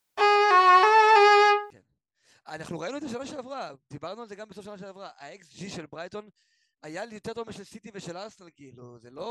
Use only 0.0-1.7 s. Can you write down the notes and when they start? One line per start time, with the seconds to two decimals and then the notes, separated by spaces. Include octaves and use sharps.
0.18 G#4
0.51 F#4
0.83 A4
1.16 G#4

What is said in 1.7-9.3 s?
אנחנו ראינו את זה שנה שעברה, דיברנו על זה גם בסוף שנה שעברה. ה-XG של ברייטון היה לי יותר טוב משל סיטי ושל ארסנל, כאילו, זה לא